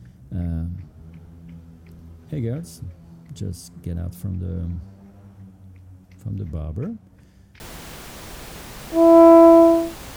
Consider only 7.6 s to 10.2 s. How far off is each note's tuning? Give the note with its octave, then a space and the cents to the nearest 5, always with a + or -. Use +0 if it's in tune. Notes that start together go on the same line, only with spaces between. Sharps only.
E4 +15